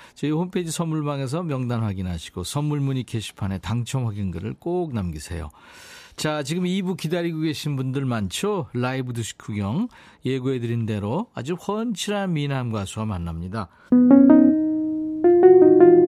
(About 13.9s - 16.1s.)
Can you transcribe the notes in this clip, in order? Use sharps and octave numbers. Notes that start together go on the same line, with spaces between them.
B3
C#4
D#4
F4
F#4
D#4
F4